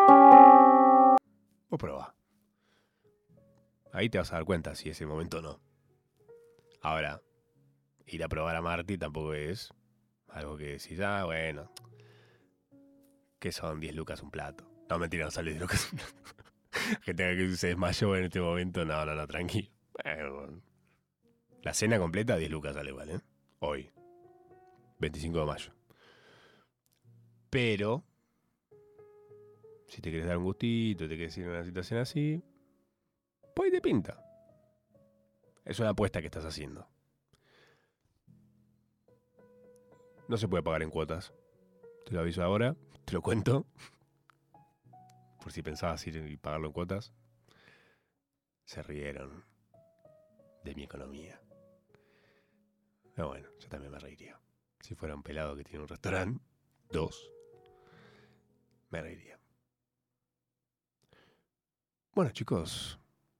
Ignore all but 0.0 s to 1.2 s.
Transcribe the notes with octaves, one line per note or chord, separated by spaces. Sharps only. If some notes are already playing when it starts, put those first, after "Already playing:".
Already playing: G4
C#4
C4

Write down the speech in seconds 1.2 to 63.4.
Vos probá. Ahí te vas a dar cuenta si ese momento no. Ahora, ir a probar a Marty tampoco es algo que decís, ah, bueno, que son 10 lucas un plato. No, mentira, no sale 10 lucas un plato. que tenga que se desmayó en este momento, no, no, no, tranquilo. la cena completa, 10 lucas sale igual, ¿eh? Hoy, 25 de mayo. Pero, si te quieres dar un gustito, te quieres ir a una situación así, pues te pinta. Es una apuesta que estás haciendo. No se puede pagar en cuotas. Te lo aviso ahora, te lo cuento. Por si pensabas ir y pagarlo en cuotas. Se rieron de mi economía. Pero bueno, yo también me reiría. Si fuera un pelado que tiene un restaurante, dos, me reiría. Bueno chicos,